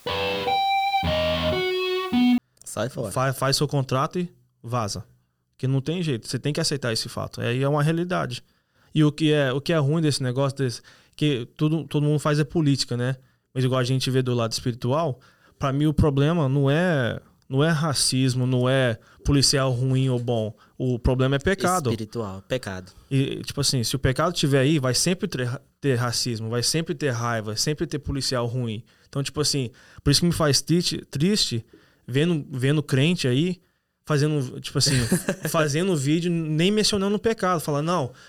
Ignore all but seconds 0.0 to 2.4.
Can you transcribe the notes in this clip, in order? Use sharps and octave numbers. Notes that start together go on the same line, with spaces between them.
B4 D5
G5
E2 D#5
F#4
B3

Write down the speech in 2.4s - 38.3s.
sai fora. Faz, faz seu contrato e vaza. Que não tem jeito, você tem que aceitar esse fato. Aí é uma realidade. E o que é, o que é ruim desse negócio desse, que todo, todo mundo faz é política, né? Mas igual a gente vê do lado espiritual, para mim o problema não é não é racismo, não é policial ruim ou bom. O problema é pecado. Espiritual, pecado. E, tipo assim, se o pecado estiver aí, vai sempre ter, ter racismo, vai sempre ter raiva, vai sempre ter policial ruim. Então, tipo assim, por isso que me faz triste, triste vendo, vendo crente aí fazendo, tipo assim, fazendo vídeo nem mencionando o pecado, falando, não,